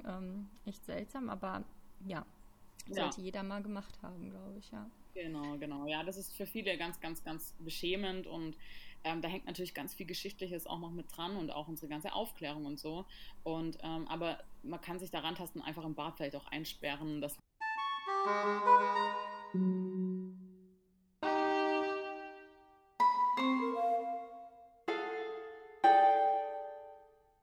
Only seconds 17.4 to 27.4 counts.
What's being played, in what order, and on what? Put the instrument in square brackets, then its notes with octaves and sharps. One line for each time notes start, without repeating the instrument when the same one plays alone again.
[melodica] A5
C#6
G4
G#3
G#3
B4
G#3
A#5
[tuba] F#3
[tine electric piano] D#4 [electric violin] G4
[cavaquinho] B5
[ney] C4 [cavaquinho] C5 C#6
[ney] A#4
F5
[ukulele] G#4 A4 F5 F#5
G#4 A4 D5 G5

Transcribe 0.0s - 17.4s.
Ähm, echt seltsam, aber ja, sollte ja. jeder mal gemacht haben, glaube ich, ja. Genau, genau. Ja, das ist für viele ganz, ganz, ganz beschämend und ähm, da hängt natürlich ganz viel Geschichtliches auch noch mit dran und auch unsere ganze Aufklärung und so. Und ähm, aber man kann sich daran tasten, einfach im Bad vielleicht auch einsperren, dass